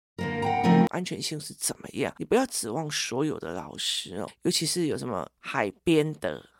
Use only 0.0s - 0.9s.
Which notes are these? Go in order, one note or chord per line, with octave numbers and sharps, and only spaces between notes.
D3 A#3 A#4
F#5 G5 A#5
C#3 F3 A3 C4 D#4 A#4